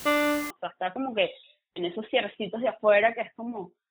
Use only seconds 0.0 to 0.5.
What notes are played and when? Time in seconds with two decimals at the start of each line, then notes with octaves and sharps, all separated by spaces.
0.06 D4